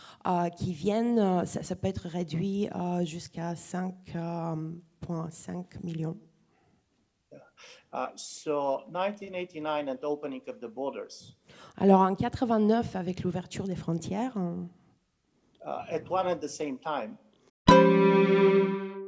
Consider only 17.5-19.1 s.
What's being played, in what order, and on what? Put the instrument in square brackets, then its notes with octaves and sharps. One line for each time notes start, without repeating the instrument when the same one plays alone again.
[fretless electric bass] F3 G#3 C#4 [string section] G3 [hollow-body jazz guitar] C5 B5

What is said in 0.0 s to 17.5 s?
qui viennent, ça, ça, peut être réduit jusqu'à 5,5 millions. Uh, so 1989 and opening of the borders. Alors en 89 avec l'ouverture des frontières. Uh, at one and the same time